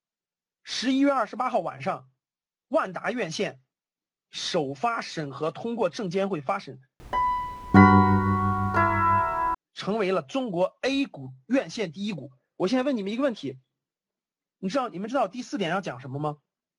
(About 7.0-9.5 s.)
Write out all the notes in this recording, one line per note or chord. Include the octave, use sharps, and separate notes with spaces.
B5
G2 F#4 A#4 B5
E4 A#4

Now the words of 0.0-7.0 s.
十一月二十八号晚上，万达院线首发审核通过证监会发审，